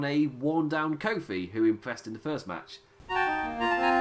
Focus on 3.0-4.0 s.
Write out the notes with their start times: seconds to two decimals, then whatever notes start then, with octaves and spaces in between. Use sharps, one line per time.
3.09 F#4 A#5
3.15 G5 A5
3.27 D#4
3.43 A#3
3.60 F4 A#5
3.71 A5
3.77 C4 G#5 A#5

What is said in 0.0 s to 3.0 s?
a worn down Kofi who impressed in the first match.